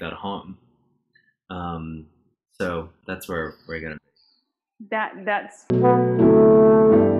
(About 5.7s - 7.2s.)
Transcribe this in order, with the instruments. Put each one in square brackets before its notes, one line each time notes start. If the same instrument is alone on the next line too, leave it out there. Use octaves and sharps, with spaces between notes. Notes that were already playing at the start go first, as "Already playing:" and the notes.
Already playing: [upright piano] B2 F#3 A3
[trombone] B3
[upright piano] D2 C3 F#3 B3 E4 [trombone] A3
[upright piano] G2 E3 G3 B3